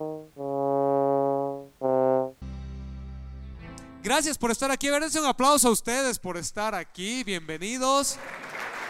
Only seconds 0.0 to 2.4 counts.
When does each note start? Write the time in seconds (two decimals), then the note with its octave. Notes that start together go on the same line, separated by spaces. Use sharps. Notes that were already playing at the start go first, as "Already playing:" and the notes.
Already playing: D#3
0.39 C#3
1.83 C3